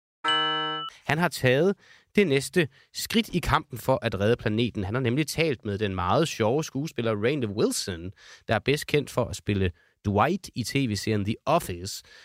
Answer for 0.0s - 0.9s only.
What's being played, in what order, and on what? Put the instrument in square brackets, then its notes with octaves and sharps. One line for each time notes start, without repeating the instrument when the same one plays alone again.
[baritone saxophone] D#3 [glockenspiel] E6 F#7